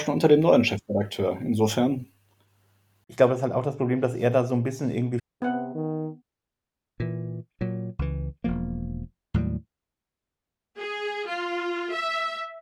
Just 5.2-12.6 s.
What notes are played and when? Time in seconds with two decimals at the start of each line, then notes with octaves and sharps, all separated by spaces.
5.42 C3 B3 F#5
5.74 D#3
7.00 A#2 E3
7.61 A#2 F#3
7.99 C#2 E3
8.44 E1 F3 A#3
9.34 D#2 A2 F#3 G3
10.78 G#4
11.28 F4
11.93 E5